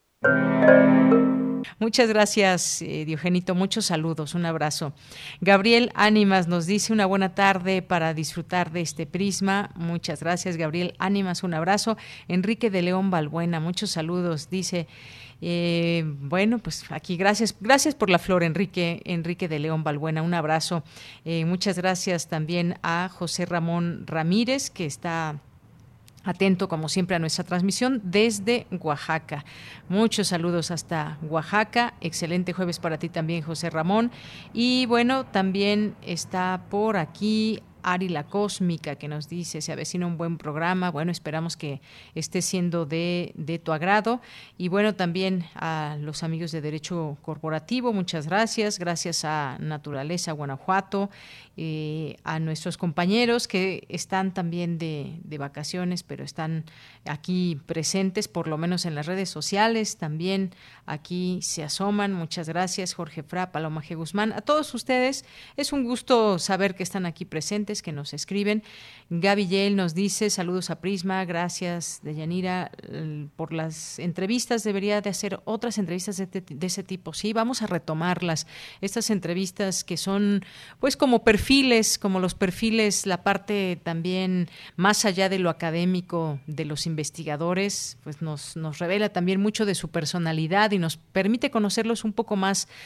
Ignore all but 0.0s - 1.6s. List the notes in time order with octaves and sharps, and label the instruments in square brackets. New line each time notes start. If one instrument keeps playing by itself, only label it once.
[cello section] C3 E3 G#3 C4 [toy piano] B4 C#5
[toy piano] D#5
C5 D5
A#4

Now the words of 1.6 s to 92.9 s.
Muchas gracias, eh, Diogenito. Muchos saludos. Un abrazo. Gabriel Ánimas nos dice una buena tarde para disfrutar de este prisma. Muchas gracias, Gabriel Ánimas. Un abrazo. Enrique de León Balbuena, muchos saludos. Dice, eh, bueno, pues aquí gracias, gracias por la flor, Enrique, Enrique de León Balbuena, un abrazo. Eh, muchas gracias también a José Ramón Ramírez, que está atento como siempre a nuestra transmisión desde Oaxaca. Muchos saludos hasta Oaxaca. Excelente jueves para ti también, José Ramón. Y bueno, también está por aquí Ari la Cósmica, que nos dice, se avecina un buen programa. Bueno, esperamos que esté siendo de, de, tu agrado. Y bueno, también a los amigos de Derecho Corporativo, muchas gracias. Gracias a Naturaleza Guanajuato, eh, a nuestros compañeros que están también de, vacaciones, pero están aquí presentes, por lo menos en las redes sociales. También aquí se asoman. Muchas gracias, Jorge Fra, Paloma G. Guzmán. A todos ustedes, es un gusto saber que están aquí presentes que nos escriben. Gaby Yale nos dice, saludos a Prisma, gracias Deyanira por las entrevistas. Debería de hacer otras entrevistas de, de, ese tipo. Sí, vamos a retomarlas. Estas entrevistas que son pues como perfiles, como los perfiles, la parte también más allá de lo académico de los investigadores, pues nos, nos revela también mucho de su personalidad y nos permite conocerlos un poco más,